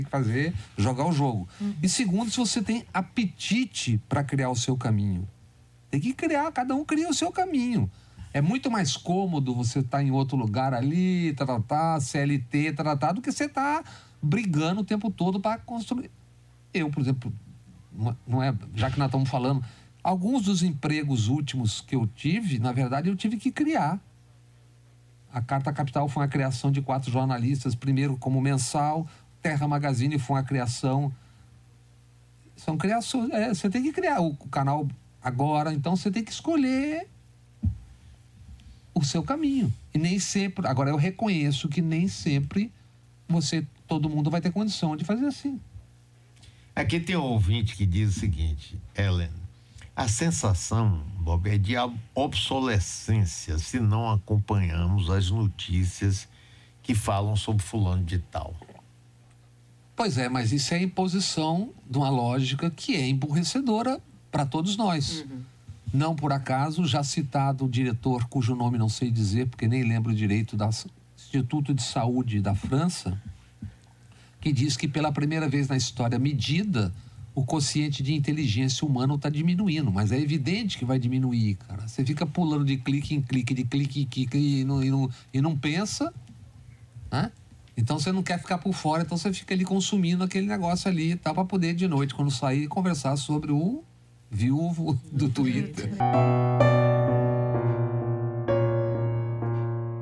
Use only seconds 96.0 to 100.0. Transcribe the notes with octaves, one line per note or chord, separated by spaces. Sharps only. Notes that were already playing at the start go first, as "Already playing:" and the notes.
Already playing: B2 F#5 G5
B2 E5
B2 D5
B2
A#2
A#2
A#2 C#5
A#2
A#2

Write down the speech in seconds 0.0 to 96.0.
que fazer, jogar o jogo. Uhum. E segundo, se você tem apetite para criar o seu caminho. Tem que criar, cada um cria o seu caminho. É muito mais cômodo você estar tá em outro lugar ali, tratar, tá, tá, CLT, tratar, do que você estar tá brigando o tempo todo para construir. Eu, por exemplo, não é, já que nós estamos falando, alguns dos empregos últimos que eu tive, na verdade, eu tive que criar a Carta Capital foi uma criação de quatro jornalistas, primeiro como mensal, Terra Magazine foi uma criação. São criações. É, você tem que criar o canal agora, então você tem que escolher o seu caminho. E nem sempre. Agora eu reconheço que nem sempre você, todo mundo vai ter condição de fazer assim. Aqui tem um ouvinte que diz o seguinte, Ellen a sensação, Bob, é de obsolescência se não acompanhamos as notícias que falam sobre fulano de tal. Pois é, mas isso é a imposição de uma lógica que é emburrecedora para todos nós. Uhum. Não por acaso, já citado o diretor, cujo nome não sei dizer, porque nem lembro direito, do Instituto de Saúde da França, que diz que pela primeira vez na história medida o quociente de inteligência humana está diminuindo, mas é evidente que vai diminuir, cara. Você fica pulando de clique em clique, de clique em clique e não, e não, e não pensa, né? Então você não quer ficar por fora, então você fica ali consumindo aquele negócio ali e tal, para poder de noite, quando sair, conversar sobre o viúvo do Twitter.